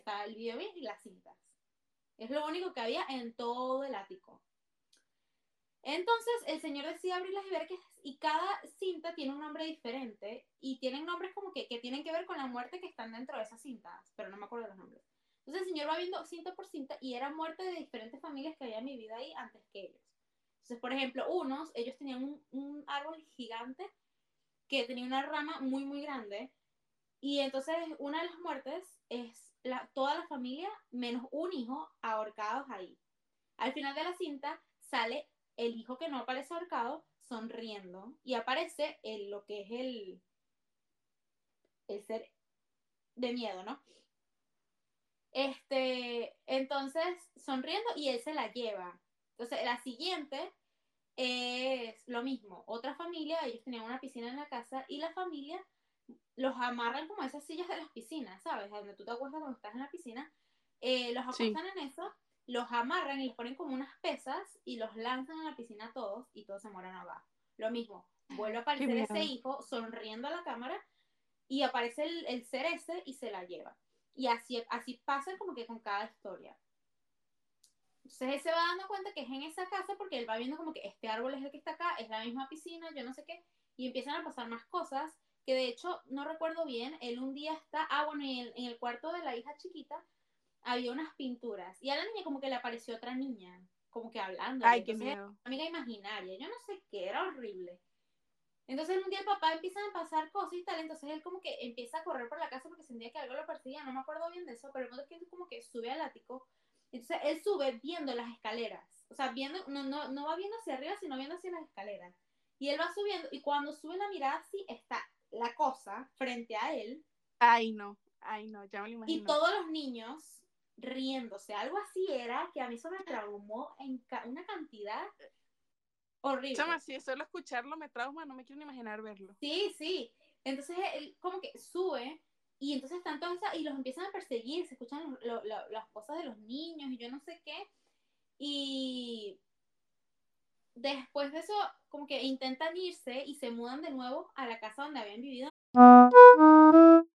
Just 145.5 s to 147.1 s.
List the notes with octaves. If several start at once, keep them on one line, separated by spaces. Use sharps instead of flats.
B3
B4
D#4
E4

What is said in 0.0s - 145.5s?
Está el videobin y las cintas. Es lo único que había en todo el ático. Entonces el señor decide abrirlas y ver que y cada cinta tiene un nombre diferente y tienen nombres como que, que tienen que ver con la muerte que están dentro de esas cintas, pero no me acuerdo los nombres. Entonces el señor va viendo cinta por cinta y era muerte de diferentes familias que habían vivido ahí antes que ellos. Entonces, por ejemplo, unos, ellos tenían un, árbol gigante que tenía una rama muy, muy grande. Y entonces una de las muertes es la, toda la familia menos un hijo ahorcados ahí. Al final de la cinta sale el hijo que no aparece ahorcado sonriendo y aparece el, lo que es el, el ser de miedo, ¿no? Este, entonces sonriendo y él se la lleva. Entonces, la siguiente es lo mismo. Otra familia, ellos tenían una piscina en la casa y la familia los amarran como a esas sillas de las piscinas, ¿sabes? Donde tú te acuestas cuando estás en la piscina. Eh, los acuestan en eso, los amarran y les ponen como unas pesas y los lanzan a la piscina todos y todos se mueren abajo. Lo mismo, vuelve a aparecer ese hijo sonriendo a la cámara y aparece el, el ser ese y se la lleva. Y así, así pasa como que con cada historia. Entonces él se va dando cuenta que es en esa casa porque él va viendo como que este árbol es el que está acá, es la misma piscina, yo no sé qué, y empiezan a pasar más cosas que de hecho no recuerdo bien, él un día está, ah bueno, en el, cuarto de la hija chiquita había unas pinturas y a la niña como que le apareció otra niña, como que hablando. Ay, qué miedo. Amiga imaginaria, yo no sé qué, era horrible. Entonces un día el papá empieza a pasar cosas y tal, entonces él como que empieza a correr por la casa porque sentía que algo lo perseguía, no me acuerdo bien de eso, pero el punto es que él como que sube al ático entonces él sube viendo las escaleras, o sea, viendo, no, no, no va viendo hacia arriba, sino viendo hacia las escaleras. Y él va subiendo y cuando sube la mirada así está la cosa frente a él. Ay, no, ay, no, ya me lo imagino. Y todos los niños riéndose, algo así era que a mí eso me traumó en una cantidad horrible. Chama, si solo escucharlo me trauma, no me quiero ni imaginar verlo. Sí, sí. Entonces él como que sube y entonces están todas esas, y los empiezan a perseguir, se escuchan las cosas de los niños y yo no sé qué. Y después de eso, como que intentan irse y se mudan de nuevo a la casa donde habían vivido